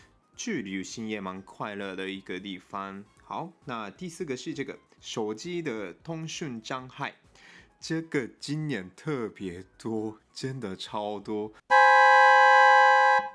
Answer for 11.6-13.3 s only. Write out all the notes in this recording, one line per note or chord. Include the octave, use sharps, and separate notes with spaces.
C5 G#5 B5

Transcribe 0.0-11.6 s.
去旅行也蛮快乐的一个地方。好，那第四个是这个手机的通讯障碍，这个今年特别多，真的超多。